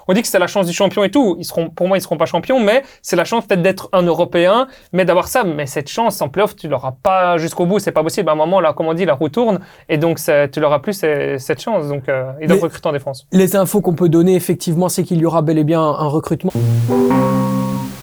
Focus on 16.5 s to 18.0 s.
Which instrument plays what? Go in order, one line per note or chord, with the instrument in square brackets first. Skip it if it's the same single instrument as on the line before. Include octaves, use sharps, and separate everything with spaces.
[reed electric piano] A#2
B3 G4 B4
C3 G3 C4 A#5 C#6